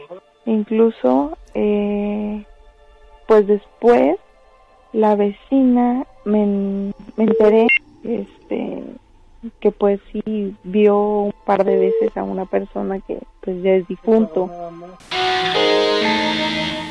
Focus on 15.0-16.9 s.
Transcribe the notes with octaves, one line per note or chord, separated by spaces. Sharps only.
E3 F3 F#4
G#3 D#4 G#4 A#4 C5
E2 A3 A5